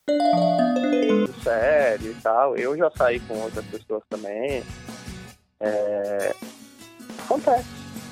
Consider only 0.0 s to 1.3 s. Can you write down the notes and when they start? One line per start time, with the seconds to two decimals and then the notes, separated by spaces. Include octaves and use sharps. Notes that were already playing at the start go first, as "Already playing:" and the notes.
0.08 D4 D5
0.20 F5
0.25 E5
0.33 F3 D5
0.42 E5
0.58 B3 E5
0.76 C5
0.84 D4
0.93 B4
1.02 A4
1.09 G#3 B4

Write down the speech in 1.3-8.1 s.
do sério e tal. Eu já saí com outras pessoas também. É, acontece.